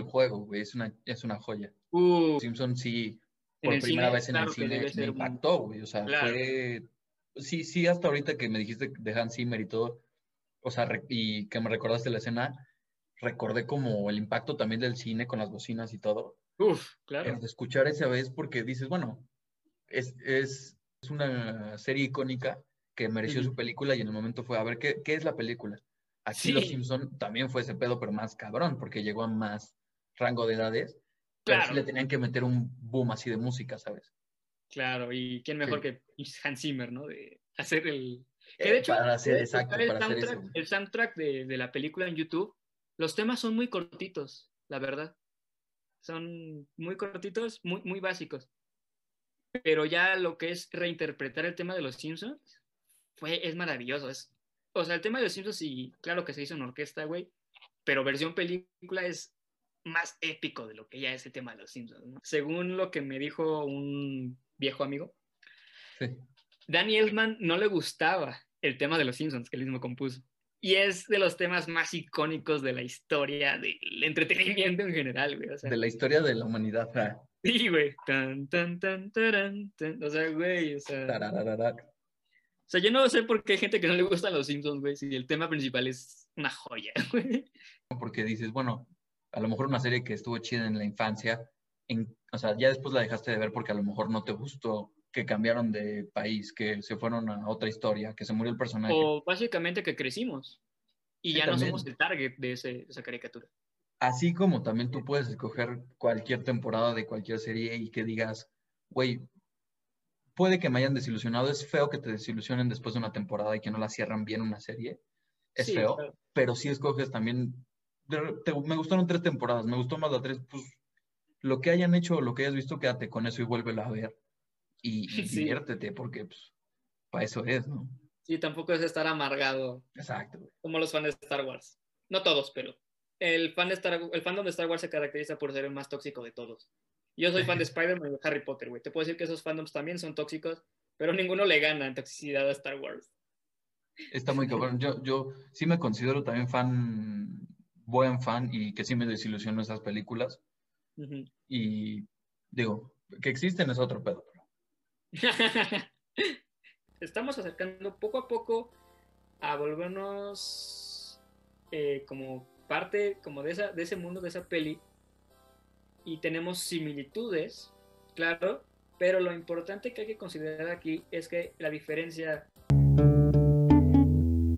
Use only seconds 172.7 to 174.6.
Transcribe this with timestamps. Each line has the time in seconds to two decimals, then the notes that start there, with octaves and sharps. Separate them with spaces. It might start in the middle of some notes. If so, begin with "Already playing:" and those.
Already playing: C#2 C#3
172.98 D3
173.34 D3
173.70 E2 D4
173.94 C#4